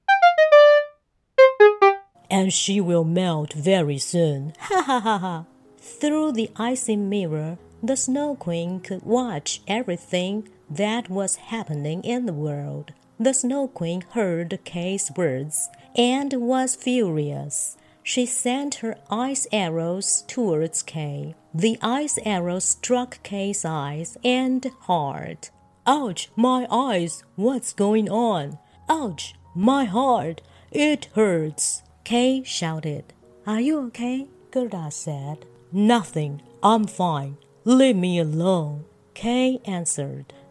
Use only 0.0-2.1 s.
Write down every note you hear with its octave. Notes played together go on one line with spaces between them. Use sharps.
G5
F5
D#5
D5
C5
G#4
G4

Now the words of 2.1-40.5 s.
and she will melt very soon. Ha ha ha ha. Through the icy mirror, the Snow Queen could watch everything that was happening in the world. The Snow Queen heard Kay's words and was furious. She sent her ice arrows towards Kay. The ice arrows struck Kay's eyes and heart. Ouch, my eyes! What's going on? Ouch, my heart! It hurts! Kay shouted. Are you okay? Gerda said. Nothing. I'm fine. Leave me alone. Kay answered.